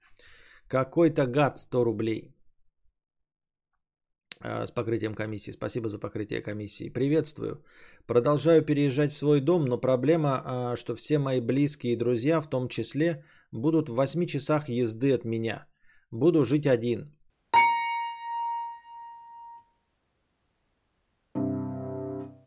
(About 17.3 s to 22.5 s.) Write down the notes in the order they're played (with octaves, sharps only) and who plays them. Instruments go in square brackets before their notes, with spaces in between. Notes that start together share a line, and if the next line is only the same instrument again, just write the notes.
[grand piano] A#5 C#7
[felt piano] G2 C3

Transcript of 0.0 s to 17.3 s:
Какой-то гад 100 рублей. А, С покрытием комиссии. Спасибо за покрытие комиссии. Приветствую. Продолжаю переезжать в свой дом, но проблема, а, что все мои близкие и друзья, в том числе, будут в 8 часах езды от меня. Буду жить один.